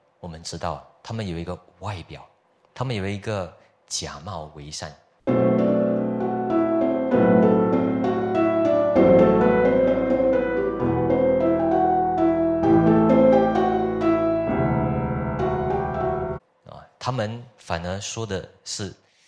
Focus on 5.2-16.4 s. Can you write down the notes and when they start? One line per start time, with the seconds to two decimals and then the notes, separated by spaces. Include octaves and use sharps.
5.27 B1 B2 A3 C4 C5
5.58 D4 D5
6.20 F#4 F#5
6.50 E4 E5
6.81 C4 C5
7.11 B1 A2 F#3 A3 B3 C4 B4
7.42 A3 A4
7.72 C4 C5
8.04 F#4 F#5
8.34 E4 E5
8.65 D4 D5
8.95 A1 G2 F#3 A3 C4 C5
9.19 A3 A4
9.41 B3 B4
9.65 C4 C5
9.87 C4 C5
10.10 C4 C5
10.33 B3 B4
10.57 G4
10.79 E1 E2 B2 B3 B4
11.09 C4 C5
11.40 E4 E5
11.59 G5
11.71 F#4 F#5
12.18 E4 E5
12.63 A1 A2 E3 G4 G5
12.86 A3 A4
13.09 C4 C5
13.32 G4 G5
13.55 F#4 F#5
14.01 E4 E5
14.47 E1 D2 C3
15.39 F#4 F#5
15.70 G4 G5
15.94 E5
16.00 F#4 F#5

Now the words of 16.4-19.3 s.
啊，他们反而说的是